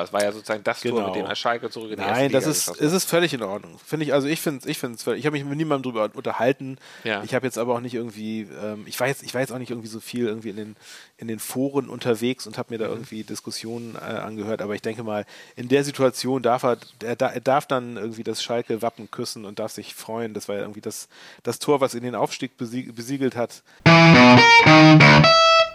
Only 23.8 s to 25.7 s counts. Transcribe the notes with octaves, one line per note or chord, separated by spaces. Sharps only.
E3
B2
A#4
D#3
D2
E5